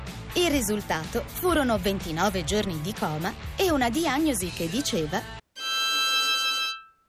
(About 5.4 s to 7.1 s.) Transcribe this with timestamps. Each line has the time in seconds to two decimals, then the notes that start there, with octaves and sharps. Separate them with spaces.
5.61 E6 G6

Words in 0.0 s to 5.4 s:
Il risultato furono 29 giorni di coma e una diagnosi che diceva